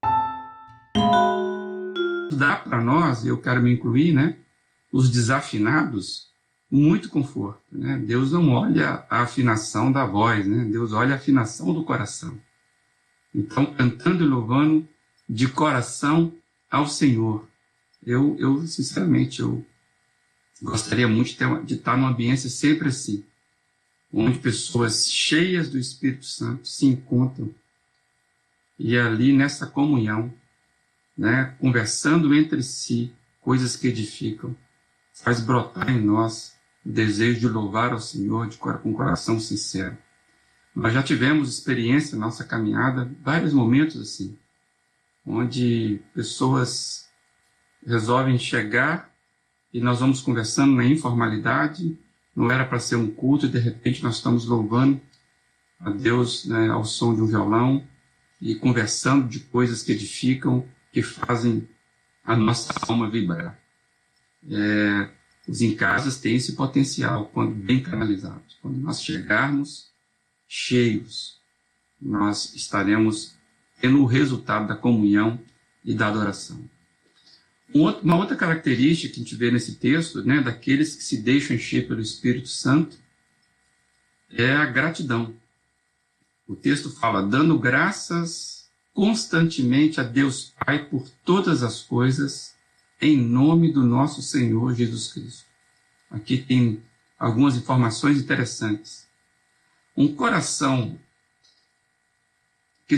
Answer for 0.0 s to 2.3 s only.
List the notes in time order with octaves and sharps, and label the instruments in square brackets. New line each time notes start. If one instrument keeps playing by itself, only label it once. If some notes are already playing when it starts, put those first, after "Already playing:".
[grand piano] A5 E6
[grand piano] G#3 G7 [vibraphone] F5 B5
[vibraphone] F#4
F4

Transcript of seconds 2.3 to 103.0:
dá para nós, eu quero me incluir, né, os desafinados, muito conforto. Né? Deus não olha a afinação da voz, né? Deus olha a afinação do coração. Então, cantando e louvando de coração ao Senhor. Eu, eu sinceramente, eu gostaria muito de, ter, de estar numa ambiência sempre assim, onde pessoas cheias do Espírito Santo se encontram e ali nessa comunhão, né, conversando entre si, coisas que edificam, faz brotar em nós o desejo de louvar ao Senhor de, com coração sincero. Nós já tivemos experiência na nossa caminhada, vários momentos assim, onde pessoas resolvem chegar e nós vamos conversando na informalidade, não era para ser um culto e de repente nós estamos louvando a Deus né, ao som de um violão, e conversando de coisas que edificam, que fazem a nossa alma vibrar. É, os encases têm esse potencial quando bem canalizados. Quando nós chegarmos cheios, nós estaremos tendo o resultado da comunhão e da adoração. Uma outra característica que a gente vê nesse texto, né, daqueles que se deixam encher pelo Espírito Santo, é a gratidão. O texto fala, dando graças constantemente a Deus Pai por todas as coisas, em nome do nosso Senhor Jesus Cristo. Aqui tem algumas informações interessantes. Um coração que